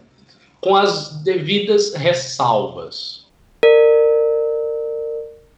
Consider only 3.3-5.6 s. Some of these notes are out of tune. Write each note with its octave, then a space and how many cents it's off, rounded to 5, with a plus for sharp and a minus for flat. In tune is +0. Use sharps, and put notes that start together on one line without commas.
A#4 -25 D5 +35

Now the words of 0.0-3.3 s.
com as devidas ressalvas.